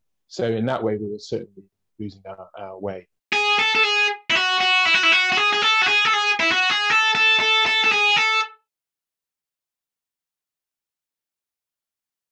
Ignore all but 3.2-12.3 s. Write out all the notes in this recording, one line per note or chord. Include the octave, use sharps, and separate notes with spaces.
G#4
A4
A4
G#4
E4
F#4
F#4
E4
F#4
E4
F#4
F#4
G#4
G#4
A4
F#4
G#4
A4
G#4
E4
F#4
G#4
A4
A4
A4
A4
A4
G#4
A4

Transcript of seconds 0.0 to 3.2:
so in that way, we were certainly losing our, our way.